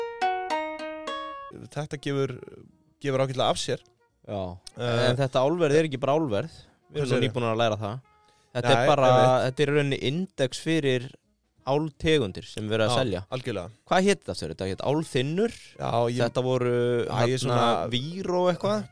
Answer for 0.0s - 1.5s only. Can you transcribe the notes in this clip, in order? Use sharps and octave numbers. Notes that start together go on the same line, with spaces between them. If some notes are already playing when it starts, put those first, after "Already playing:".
Already playing: A#4
F#4
D#4 A#5
D#4
C#5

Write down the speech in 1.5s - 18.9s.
þetta gefur, gefur ákveðlega af sér. Já. Eh, En þetta álverð er ekki bara álverð. Við erum segirðu? nýbúin að læra það. Þetta Nei, er bara, þetta er rauninni index fyrir áltegundir sem við erum að selja. algjörlega. Hvað hétt það sér? Þetta hétt álþinnur Þetta voru hérna svona- vír og eitthvað?